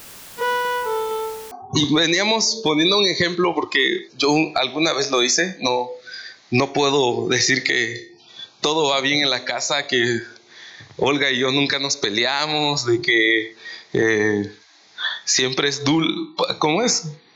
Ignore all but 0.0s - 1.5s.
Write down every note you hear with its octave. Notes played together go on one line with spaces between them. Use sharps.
B4
A4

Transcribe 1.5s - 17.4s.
y veníamos poniendo un ejemplo porque yo alguna vez lo hice, no, no puedo decir que todo va bien en la casa, que Olga y yo nunca nos peleamos, de que eh, siempre es dul, ¿cómo es?